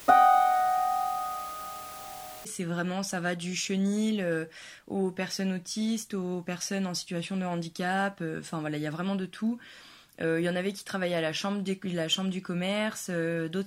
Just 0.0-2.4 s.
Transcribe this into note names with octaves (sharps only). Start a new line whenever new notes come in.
D#5 F#5 G5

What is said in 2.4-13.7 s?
C'est vraiment, ça va du chenil euh, aux personnes autistes, aux personnes en situation de handicap. Euh, enfin voilà, il y a vraiment de tout. Il y en avait qui travaillaient à la chambre, des, la chambre du commerce, d'autres